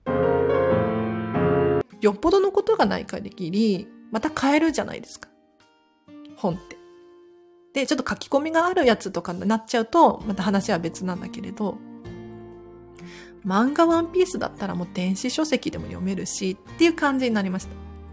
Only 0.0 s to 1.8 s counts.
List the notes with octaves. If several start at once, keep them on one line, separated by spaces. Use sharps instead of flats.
F2 C#3 F3 C5
A#4
A#4
C#5
C5
A2 F3 A4
F2 C#3 F3